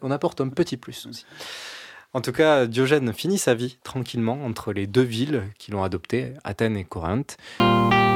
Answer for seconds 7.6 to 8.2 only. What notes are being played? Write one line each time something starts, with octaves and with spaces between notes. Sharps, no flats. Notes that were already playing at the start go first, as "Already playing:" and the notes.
Already playing: A#2 G3 C4 F4
G4